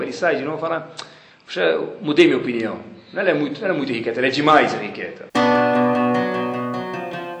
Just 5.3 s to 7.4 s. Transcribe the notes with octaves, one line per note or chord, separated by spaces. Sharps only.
B2 B3 D4
B2
B2
B2
F#3
B2
B2
F#3
F3
F3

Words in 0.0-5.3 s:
Ele sai de novo e fala, puxa, mudei minha opinião. Ela é muito, ela é muito irriqueta, ela é demais irriqueta.